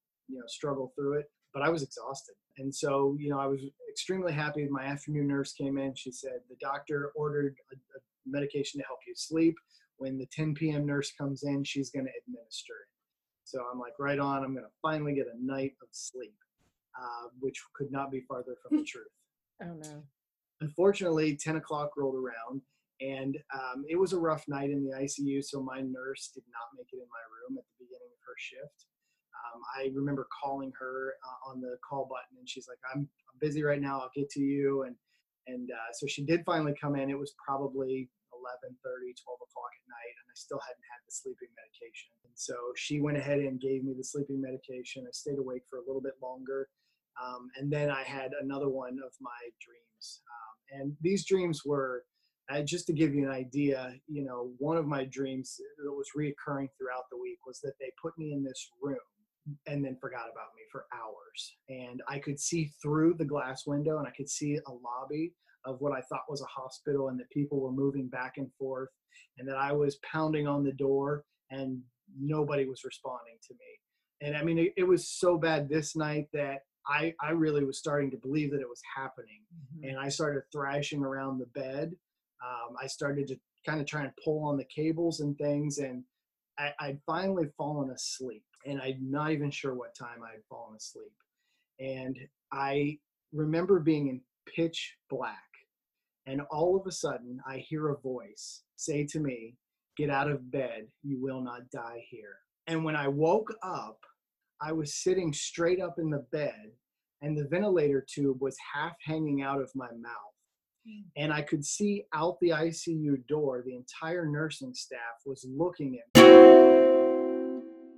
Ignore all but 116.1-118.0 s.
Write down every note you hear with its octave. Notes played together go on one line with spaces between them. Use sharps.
C4 E4 F#4